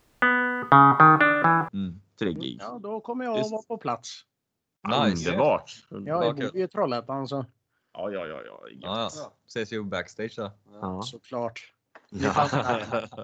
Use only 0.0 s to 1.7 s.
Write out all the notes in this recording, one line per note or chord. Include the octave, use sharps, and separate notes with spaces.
B3
C#3
D#3
D4
E3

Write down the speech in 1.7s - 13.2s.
Mm. Tre gig. ja, då kommer jag Just- vara på plats. Nice. Underbart! Ja, Ja, jag bor ju i Trollhättan så Ja, ja, ja. ja. Ja, ja. Ses ju backstage då. Ja. såklart.